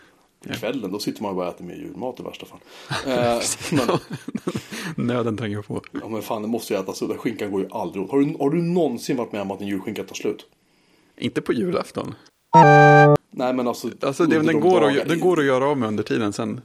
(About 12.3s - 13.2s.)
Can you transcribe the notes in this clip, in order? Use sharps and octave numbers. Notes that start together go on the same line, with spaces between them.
E3 A#5
D3 G5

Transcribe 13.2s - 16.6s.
Nej, men alltså. Alltså det, den, de går att, den går att göra av med under tiden sen.